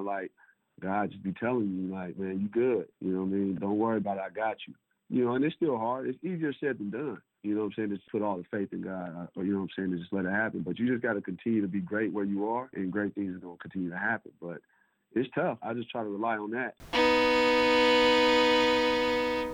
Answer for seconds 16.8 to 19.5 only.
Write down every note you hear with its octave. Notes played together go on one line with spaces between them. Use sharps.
B3 D#4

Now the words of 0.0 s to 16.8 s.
of like, God just be telling you, like, man, you good. You know what I mean? Don't worry about it. I got you. You know, and it's still hard. It's easier said than done. You know what I'm saying? Just put all the faith in God, uh, or you know what I'm saying, just let it happen. But you just got to continue to be great where you are, and great things are going to continue to happen. But it's tough. I just try to rely on that.